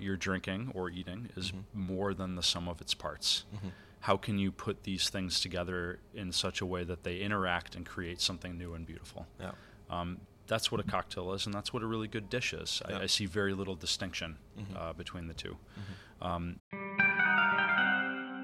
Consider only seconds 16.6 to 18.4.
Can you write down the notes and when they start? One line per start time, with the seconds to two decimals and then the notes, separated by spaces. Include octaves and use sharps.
16.73 G3
16.99 G3 G5
17.19 F#5
17.25 D#4
17.38 F5
17.52 G3
17.58 G5
17.69 F5
17.78 C4 F#5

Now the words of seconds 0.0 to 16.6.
you're drinking or eating is Mm-hmm. more than the sum of its parts. How can you put these things together in such a way that they interact and create something new and beautiful? Yeah. Um, that's what a cocktail is, and that's what a really good dish is. Yeah. I, I see very little distinction Mhm. uh, between the 2 Um,